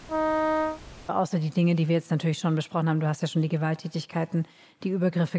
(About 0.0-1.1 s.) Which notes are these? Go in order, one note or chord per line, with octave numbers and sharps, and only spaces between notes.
D#4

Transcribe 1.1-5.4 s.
außer die Dinge, die wir jetzt natürlich schon besprochen haben. Du hast ja schon die Gewalttätigkeiten, die Übergriffe